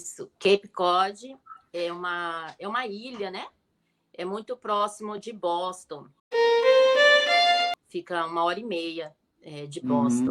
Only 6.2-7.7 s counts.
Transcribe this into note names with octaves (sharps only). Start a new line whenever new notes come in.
A#4
C5
D5
F5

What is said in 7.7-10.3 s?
Fica uma hora e meia é, de Boston.